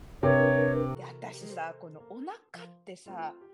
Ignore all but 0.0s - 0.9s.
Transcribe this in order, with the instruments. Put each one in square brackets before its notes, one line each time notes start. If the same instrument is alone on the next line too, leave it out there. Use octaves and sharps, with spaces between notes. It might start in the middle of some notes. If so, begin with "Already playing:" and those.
[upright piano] C3 [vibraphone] D4 A#4 B4 [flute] C#5